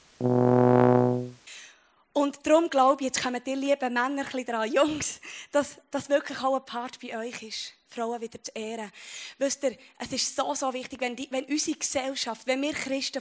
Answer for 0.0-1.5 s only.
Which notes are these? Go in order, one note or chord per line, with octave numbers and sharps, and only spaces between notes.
B2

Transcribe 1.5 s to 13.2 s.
Und darum glaube ich, jetzt kommen die lieben Männer ein dran, Jungs, dass das wirklich auch ein Part bei euch ist. Frauen wieder zu ehren. Wisst ihr, es ist so, so wichtig, wenn, die, wenn unsere Gesellschaft, wenn wir Christen